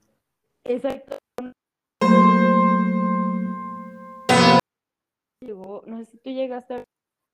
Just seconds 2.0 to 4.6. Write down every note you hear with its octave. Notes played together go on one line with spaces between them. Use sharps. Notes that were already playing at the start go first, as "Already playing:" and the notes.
F#3 A3 A#3 C5
C3 F3 A#3 B3